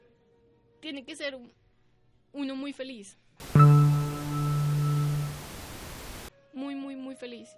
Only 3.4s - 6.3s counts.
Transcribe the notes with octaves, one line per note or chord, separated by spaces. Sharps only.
D3 E6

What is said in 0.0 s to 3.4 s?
tiene que ser uno muy feliz,